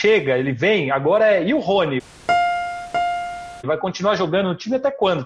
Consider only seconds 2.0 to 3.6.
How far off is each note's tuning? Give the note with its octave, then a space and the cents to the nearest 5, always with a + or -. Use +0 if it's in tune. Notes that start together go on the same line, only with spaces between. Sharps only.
F5 +5
F5 +5